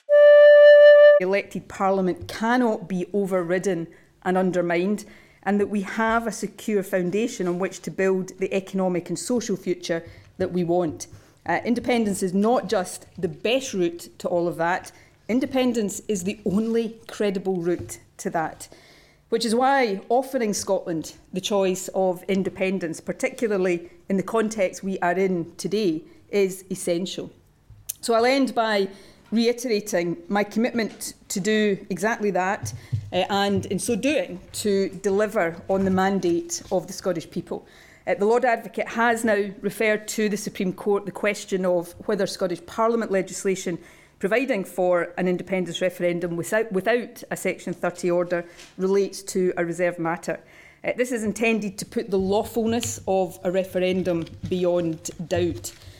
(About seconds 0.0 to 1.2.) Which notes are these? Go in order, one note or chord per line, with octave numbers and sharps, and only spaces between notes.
D5